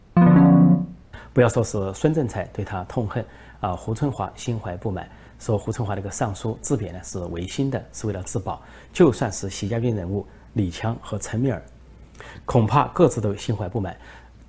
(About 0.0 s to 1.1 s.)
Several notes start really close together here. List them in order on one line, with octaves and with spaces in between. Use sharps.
F3 B3 D3 F#3 C#4